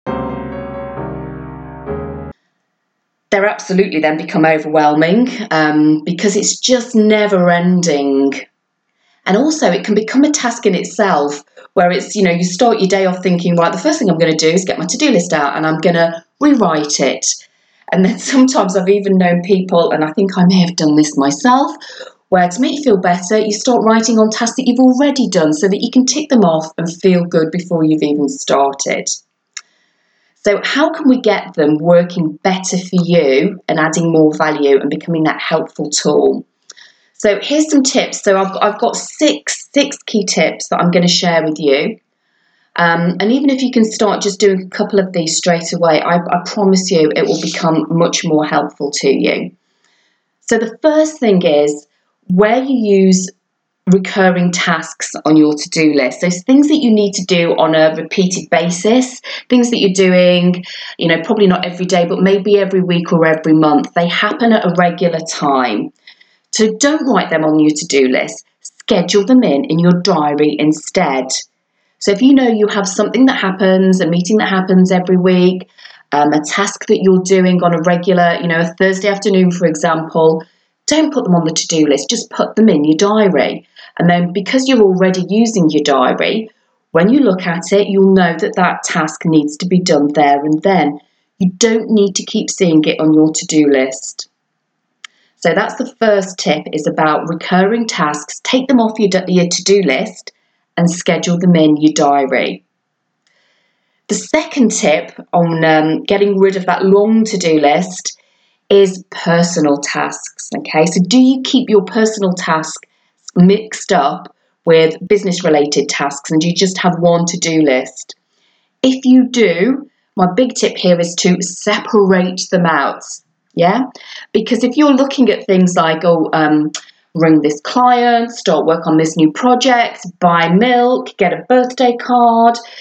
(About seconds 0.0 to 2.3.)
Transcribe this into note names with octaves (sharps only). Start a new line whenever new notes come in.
C#2 C3 F#3 A#3 C5
C5
C#5
C#5
C2 C3 D#3
D#2 C#3 G#3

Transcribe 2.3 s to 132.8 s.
they're absolutely then become overwhelming um, because it's just never ending. And also, it can become a task in itself where it's, you know, you start your day off thinking, right, the first thing I'm going to do is get my to do list out and I'm going to rewrite it. And then sometimes I've even known people, and I think I may have done this myself, where to make you feel better, you start writing on tasks that you've already done so that you can tick them off and feel good before you've even started. So, how can we get them working better for you and adding more value and becoming that helpful tool? So, here's some tips. So, I've, I've got six, six key tips that I'm going to share with you. Um, and even if you can start just doing a couple of these straight away, I, I promise you it will become much more helpful to you. So, the first thing is where you use recurring tasks on your to do list. Those things that you need to do on a repeated basis, things that you're doing, you know, probably not every day, but maybe every week or every month. They happen at a regular time. So, don't write them on your to do list, schedule them in in your diary instead. So, if you know you have something that happens, a meeting that happens every week, um, a task that you're doing on a regular, you know, a Thursday afternoon, for example, don't put them on the to do list, just put them in your diary. And then because you're already using your diary, when you look at it, you'll know that that task needs to be done there and then. You don't need to keep seeing it on your to do list. So that's the first tip is about recurring tasks. Take them off your, your to do list and schedule them in your diary. The second tip on um, getting rid of that long to do list is personal tasks. Okay, so do you keep your personal task mixed up with business related tasks and you just have one to do list? If you do, my big tip here is to separate them out. Yeah, because if you're looking at things like, oh, um, ring this client, start work on this new project, buy milk, get a birthday card,